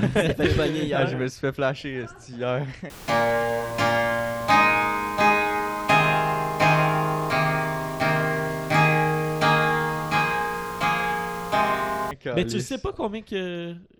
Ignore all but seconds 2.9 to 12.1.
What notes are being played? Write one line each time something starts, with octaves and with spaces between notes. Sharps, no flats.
A#2 A#3 F4
A#2 A#3 F4
G#3 D#4 G#4
G#3 D#4 G#4
C3 D#3 C4 F4 G#4
C3 D#3 C4 F4 G#4
C3 D#3 A#3
C3 D#3 A#3
D#3 A#3 G#4
D#3 A#3 G#4
F3 A#3 G#4
F3 A#3 G#4
C3 F3 G#3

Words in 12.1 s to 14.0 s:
mais tu sais pas combien que,